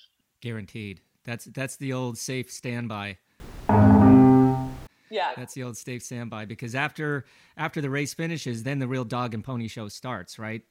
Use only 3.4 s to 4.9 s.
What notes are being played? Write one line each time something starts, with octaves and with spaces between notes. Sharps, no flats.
G#2
F2
G#2
C3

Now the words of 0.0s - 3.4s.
Guaranteed. That's that's the old safe standby.